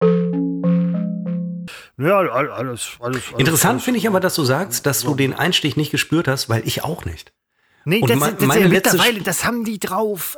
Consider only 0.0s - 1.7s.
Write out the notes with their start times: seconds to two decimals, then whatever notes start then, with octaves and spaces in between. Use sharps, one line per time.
0.01 F3 A4
0.33 C#4
0.64 F3
0.94 G#3
1.26 F3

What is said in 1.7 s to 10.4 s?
ja, alles, alles, alles. Interessant finde ich aber, dass du sagst, dass du den Einstich nicht gespürt hast, weil ich auch nicht. Nee, das, das, meine das, letzte mittlerweile, das haben die drauf.